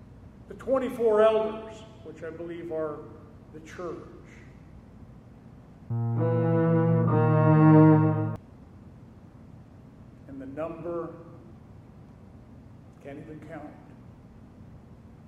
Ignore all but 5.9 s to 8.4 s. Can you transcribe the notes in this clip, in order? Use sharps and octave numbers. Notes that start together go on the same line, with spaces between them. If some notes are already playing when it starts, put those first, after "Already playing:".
Already playing: A#2
E3
A#2
D#3
A2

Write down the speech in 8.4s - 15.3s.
And the number can't even count.